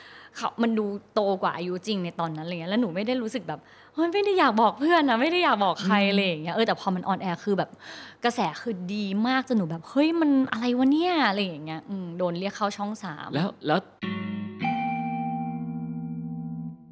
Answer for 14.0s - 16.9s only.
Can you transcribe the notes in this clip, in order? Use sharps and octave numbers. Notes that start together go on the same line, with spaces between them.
G#2 F#3
E2 A#3 G5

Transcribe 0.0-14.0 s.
เขามันดูโตกว่าอายุจริงในตอนนั้นอะไรเงี้ยแล้วหนูไม่ได้รู้สึกแบบเฮ้ยไม่ได้อยากบอกเพื่อนนะไม่ได้อยากบอกใครอะไรอย่างเงี้ยเออแต่พอมันออนแอร์คือแบบกระแสคือดีมากจนหนูแบบเฮ้ยมันอะไรวะเนี่ยอะไรอย่างเงี้ยอืมโดนเรียกเข้าช่องสามแล้วแล้ว